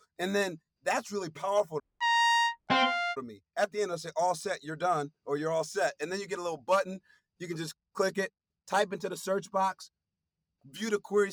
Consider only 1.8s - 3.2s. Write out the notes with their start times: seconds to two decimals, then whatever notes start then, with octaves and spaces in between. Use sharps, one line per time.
2.03 A#5
2.71 C4 F5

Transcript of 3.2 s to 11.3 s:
to me. At the end, I'll say, all set, you're done, or you're all set. And then you get a little button. You can just click it, type into the search box, view the query